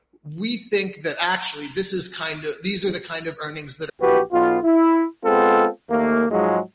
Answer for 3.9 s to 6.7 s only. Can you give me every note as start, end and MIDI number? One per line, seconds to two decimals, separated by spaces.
4.00 4.20 34
4.00 4.20 52
4.00 4.20 66
4.00 4.20 67
4.00 4.20 71
4.32 4.57 35
4.32 4.57 59
4.32 4.57 65
4.63 5.04 64
5.24 5.67 56
5.24 5.67 59
5.24 5.67 60
5.24 5.67 65
5.24 5.67 69
5.89 6.24 39
5.89 6.24 57
5.89 6.24 58
6.30 6.58 44
6.30 6.58 53
6.30 6.58 54
6.30 6.58 56